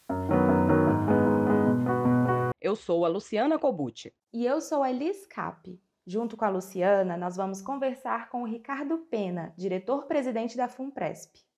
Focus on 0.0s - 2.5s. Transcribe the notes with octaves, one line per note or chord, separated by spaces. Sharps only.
F#2
D#3 F#3 B3
F#2
D#3 F#3 B3
G#2
G#3 B3
G#2
G#3 B3
B2
B3 F#4
B2
B3 F#4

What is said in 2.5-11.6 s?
Eu sou a Luciana Cobucci. E eu sou a Elis Cap. Junto com a Luciana, nós vamos conversar com o Ricardo Pena, diretor-presidente da FUNPRESP.